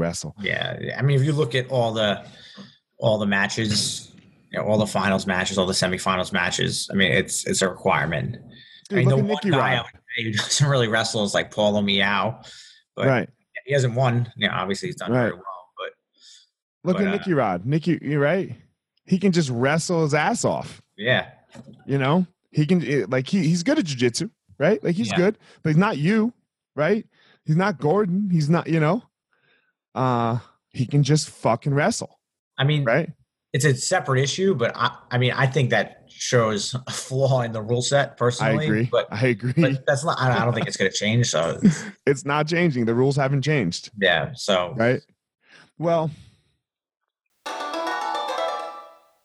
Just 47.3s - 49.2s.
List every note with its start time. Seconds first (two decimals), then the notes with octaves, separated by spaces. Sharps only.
47.46 C3 F#3 A3 D4
47.60 D4
47.73 E4
47.87 E3 B3 F#4
48.01 A4
48.15 D5
48.28 E3 B3 C5
48.38 E5
48.48 D5
48.59 E5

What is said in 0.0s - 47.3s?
wrestle. Yeah, I mean, if you look at all the all the matches, you know, all the finals matches, all the semifinals matches, I mean, it's it's a requirement. Dude, I mean, look the at one Nicky guy who doesn't really wrestle is like Paulo Miyao, but Right. he hasn't won. You know, obviously he's done very well, but Look but, at uh, Nicky Rod. Nicky, you're right? He can just wrestle his ass off. yeah, You know? He can eh, like he, he's good at jujitsu, right? Like he's Yeah. good, but he's not you, right? He's not Gordon. He's not, you know. Uh he can just fucking wrestle, I mean, right? It's a separate issue, but I, I mean, I think that shows a flaw in the rule set I personally. agree. but I agree. but that's not. I don't, think it's going to change. So it's not changing. The rules haven't changed. yeah, so right? Well,